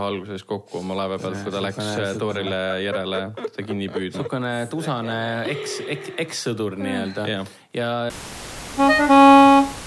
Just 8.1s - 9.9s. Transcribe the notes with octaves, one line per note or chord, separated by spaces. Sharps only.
C#4
D#5
D4
C#4